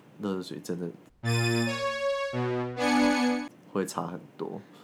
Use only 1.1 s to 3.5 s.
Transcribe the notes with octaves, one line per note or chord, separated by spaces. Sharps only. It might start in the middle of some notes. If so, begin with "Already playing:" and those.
A#2 A6 D#7
C#5
B2
B3 D4 G#5 C#7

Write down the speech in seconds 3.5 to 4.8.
会差很多。